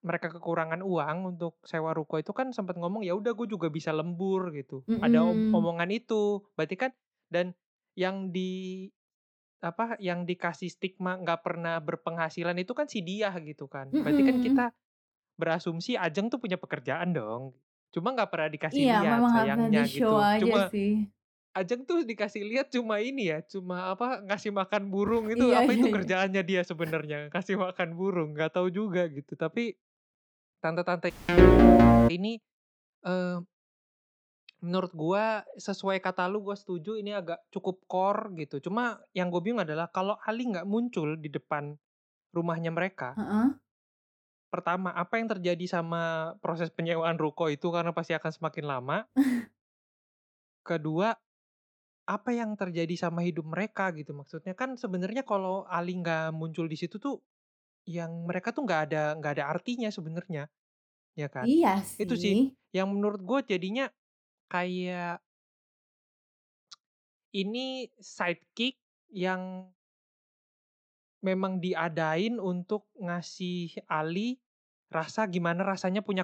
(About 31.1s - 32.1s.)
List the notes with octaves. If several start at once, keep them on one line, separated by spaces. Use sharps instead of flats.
F3
A#1 F#3
A#2
A#2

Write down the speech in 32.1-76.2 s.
ini eh menurut gua sesuai kata lu gua setuju ini agak cukup core gitu. Cuma yang gue bingung adalah kalau Ali nggak muncul di depan rumahnya mereka, Heeh. pertama apa yang terjadi sama proses penyewaan ruko itu karena pasti akan semakin lama. Kedua, apa yang terjadi sama hidup mereka gitu maksudnya kan sebenarnya kalau Ali nggak muncul di situ tuh yang mereka tuh nggak ada nggak ada artinya sebenarnya ya kan Iya sih. Itu sih. yang menurut gue jadinya kayak ini sidekick yang memang diadain untuk ngasih Ali rasa gimana rasanya punya